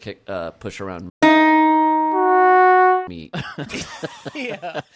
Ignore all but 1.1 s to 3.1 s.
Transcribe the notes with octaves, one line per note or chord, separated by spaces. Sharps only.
D#4
F#4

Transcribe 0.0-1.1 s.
kick, uh, push around